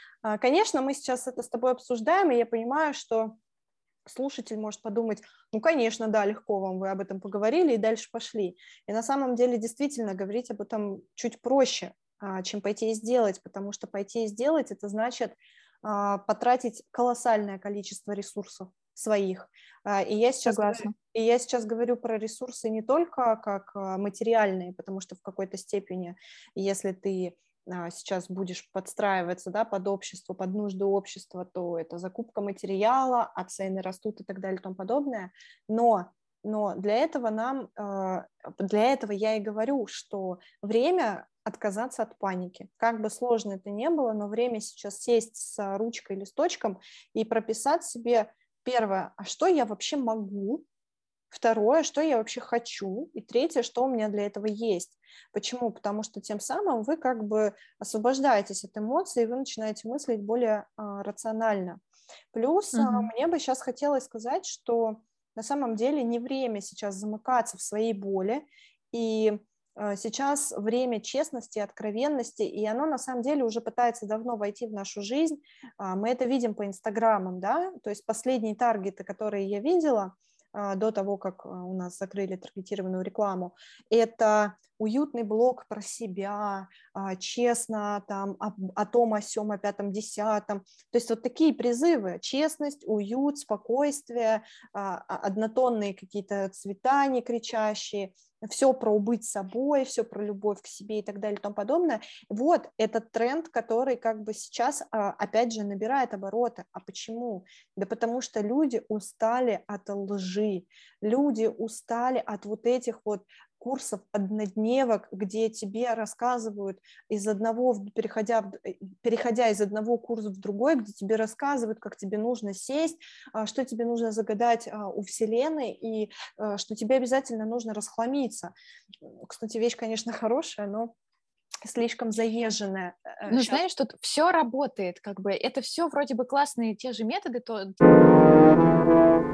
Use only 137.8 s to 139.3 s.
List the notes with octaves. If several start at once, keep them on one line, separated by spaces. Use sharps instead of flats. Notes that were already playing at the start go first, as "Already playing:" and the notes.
Already playing: D3 D#3 F3 G#3 B3
E3
E3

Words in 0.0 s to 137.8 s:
а, конечно, мы сейчас это с тобой обсуждаем, и я понимаю, что слушатель может подумать, ну, конечно, да, легко вам, вы об этом поговорили и дальше пошли. И на самом деле действительно говорить об этом чуть проще, чем пойти и сделать, потому что пойти и сделать это значит а, потратить колоссальное количество ресурсов своих. А, и я сейчас, Согласна. и я сейчас говорю про ресурсы не только как материальные, потому что в какой-то степени, если ты сейчас будешь подстраиваться да, под общество, под нужды общества, то это закупка материала, а цены растут и так далее и тому подобное. Но но для этого нам, для этого я и говорю, что время отказаться от паники. Как бы сложно это ни было, но время сейчас сесть с ручкой, листочком и прописать себе первое, а что я вообще могу, Второе, что я вообще хочу. И третье, что у меня для этого есть. Почему? Потому что тем самым вы как бы освобождаетесь от эмоций, и вы начинаете мыслить более а, рационально. Плюс mm-hmm. а, мне бы сейчас хотелось сказать, что на самом деле не время сейчас замыкаться в своей боли, и сейчас время честности, откровенности, и оно на самом деле уже пытается давно войти в нашу жизнь. А, мы это видим по инстаграмам, да, то есть последние таргеты, которые я видела– а, до того, как а, у нас закрыли таргетированную рекламу, это уютный блог про себя, а, честно, там, о, о том, о сем, о пятом, десятом. То есть вот такие призывы, честность, уют, спокойствие, однотонные какие-то цвета не кричащие– все про быть собой, все про любовь к себе и так далее и тому подобное. Вот этот тренд, который как бы сейчас, а, опять же, набирает обороты. А почему? Да потому что люди устали от лжи, люди устали от вот этих вот курсов однодневок, где тебе рассказывают из одного, переходя, э, переходя из одного курса в другой, где тебе рассказывают, как тебе нужно сесть, а, что тебе нужно загадать а, у Вселенной, и а, что тебе обязательно нужно расхламиться. Кстати, вещь, конечно, хорошая, но слишком заезженная. Э, ну, Сейчас... знаешь, тут все работает, как бы, это все вроде бы классные те же методы, то,